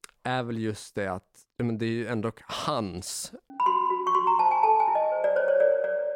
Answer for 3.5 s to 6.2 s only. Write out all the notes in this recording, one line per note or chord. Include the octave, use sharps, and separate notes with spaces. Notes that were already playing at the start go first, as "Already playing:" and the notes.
Already playing: C#4
B5
F#4 C6
F#4
C#6
F#4 C6
A#5
C5 A5
G#5
A4 A5
G#5
E4
D#5
C5
D5
C5 C#5
C#5
A#4 D5
C#5 D5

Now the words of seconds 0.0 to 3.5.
är väl just det att men det är ju ändå hans